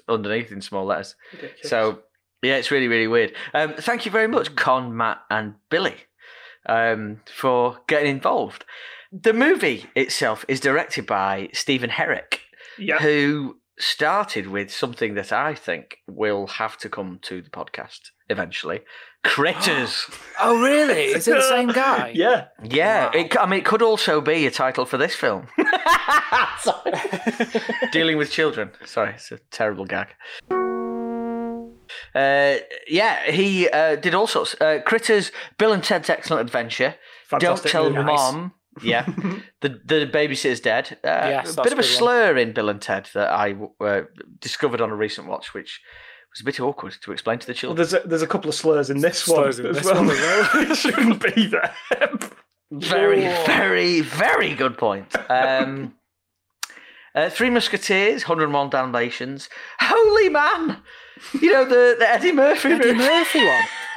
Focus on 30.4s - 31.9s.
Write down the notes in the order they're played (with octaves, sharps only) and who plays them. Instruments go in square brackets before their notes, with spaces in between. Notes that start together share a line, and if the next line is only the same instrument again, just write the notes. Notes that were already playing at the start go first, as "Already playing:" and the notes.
[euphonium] A#3 [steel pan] F#4